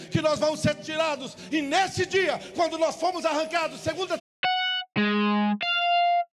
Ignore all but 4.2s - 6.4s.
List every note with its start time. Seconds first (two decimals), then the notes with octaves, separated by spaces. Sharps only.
4.44 F#5
4.97 G#3
5.63 F5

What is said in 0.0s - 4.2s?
que nós vamos ser tirados, e nesse dia, quando nós formos arrancados, 2